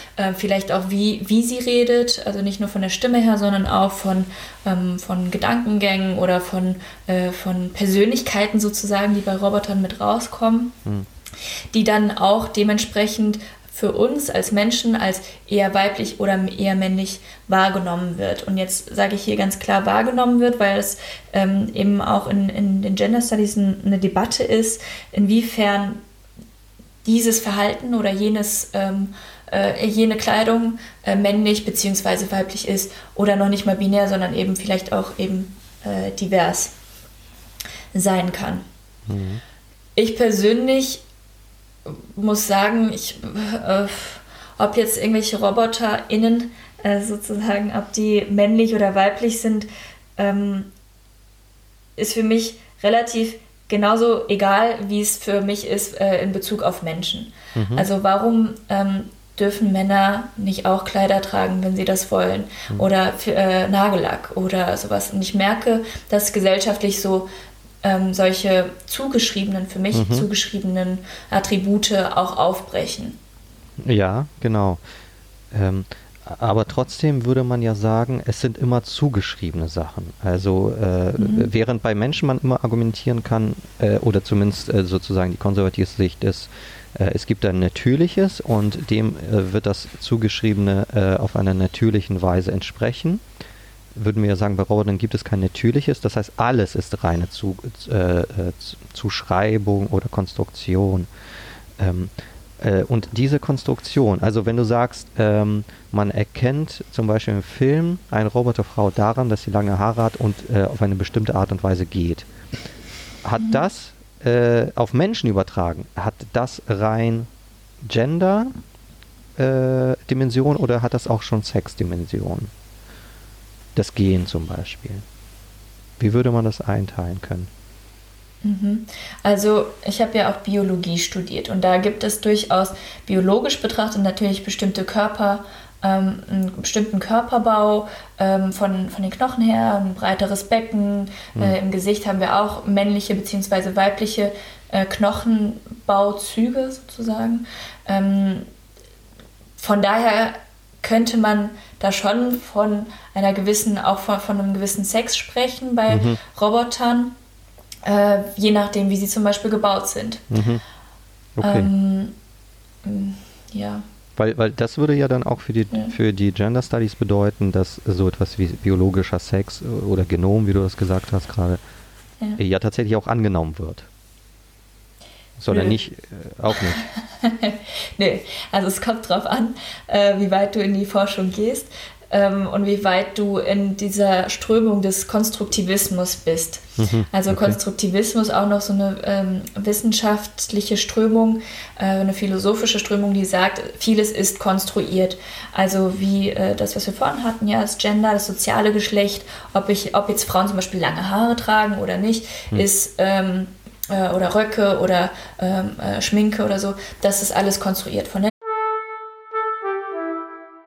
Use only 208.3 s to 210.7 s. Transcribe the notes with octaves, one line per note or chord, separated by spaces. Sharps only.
A4
A4
G4
E4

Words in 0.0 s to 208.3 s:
äh, vielleicht auch, wie, wie sie redet. Also nicht nur von der Stimme her, sondern auch von, ähm, von Gedankengängen oder von, äh, von Persönlichkeiten sozusagen, die bei Robotern mit rauskommen, Hm. die dann auch dementsprechend für uns als Menschen als eher weiblich oder eher männlich wahrgenommen wird. Und jetzt sage ich hier ganz klar wahrgenommen wird, weil es ähm, eben auch in, in den Gender Studies ein, eine Debatte ist, inwiefern dieses Verhalten oder jenes, ähm, äh, jene Kleidung äh, männlich bzw. weiblich ist oder noch nicht mal binär, sondern eben vielleicht auch eben äh, divers sein kann. Mhm. Ich persönlich muss sagen, ich, äh, ob jetzt irgendwelche RoboterInnen äh, sozusagen, ob die männlich oder weiblich sind, ähm, ist für mich relativ genauso egal, wie es für mich ist äh, in Bezug auf Menschen. Mhm. Also warum ähm, dürfen Männer nicht auch Kleider tragen, wenn sie das wollen? Oder für, äh, Nagellack oder sowas. Und ich merke, dass gesellschaftlich so ähm, solche zugeschriebenen, für mich Mhm. zugeschriebenen Attribute auch aufbrechen. Ja, genau. Ähm, aber trotzdem würde man ja sagen, es sind immer zugeschriebene Sachen. Also äh, Mhm. während bei Menschen man immer argumentieren kann, äh, oder zumindest äh, sozusagen die konservative Sicht ist, äh, es gibt ein Natürliches und dem äh, wird das Zugeschriebene äh, auf einer natürlichen Weise entsprechen. Würden wir ja sagen, bei Robotern gibt es kein Natürliches. Das heißt, alles ist reine Zu, Zuschreibung oder Konstruktion. Ähm, äh, und diese Konstruktion, also wenn du sagst, ähm, man erkennt zum Beispiel im Film eine Roboterfrau daran, dass sie lange Haare hat und äh, auf eine bestimmte Art und Weise geht. Hat das äh, auf Menschen übertragen, hat das rein Gender-Dimension oder hat das auch schon Sex-Dimension? Das Gehen zum Beispiel. Wie würde man das einteilen können? Mhm. Also ich habe ja auch Biologie studiert und da gibt es durchaus biologisch betrachtet natürlich bestimmte Körper, ähm, einen bestimmten Körperbau ähm, von, von den Knochen her, ein breiteres Becken. Äh, Im Gesicht haben wir auch männliche bzw. weibliche äh, Knochenbauzüge sozusagen. Ähm, von daher könnte man da schon von einer gewissen, auch von, von einem gewissen Sex sprechen bei Mhm. Robotern, äh, je nachdem, wie sie zum Beispiel gebaut sind. Mhm. Okay. Ähm, mm, ja. Weil, weil das würde ja dann auch für die, Ja. für die Gender Studies bedeuten, dass so etwas wie biologischer Sex oder Genom, wie du das gesagt hast gerade, Ja. ja tatsächlich auch angenommen wird. Sondern Nö. nicht, äh, auch nicht. Nee, also es kommt drauf an, äh, wie weit du in die Forschung gehst ähm, und wie weit du in dieser Strömung des Konstruktivismus bist. Mhm, Also okay. Konstruktivismus auch noch so eine ähm, wissenschaftliche Strömung, äh, eine philosophische Strömung, die sagt, vieles ist konstruiert. Also wie äh, das, was wir vorhin hatten, ja, das Gender, das soziale Geschlecht, ob ich, ob jetzt Frauen zum Beispiel lange Haare tragen oder nicht, ist ähm, äh, oder Röcke oder ähm, äh, Schminke oder so, das ist alles konstruiert von der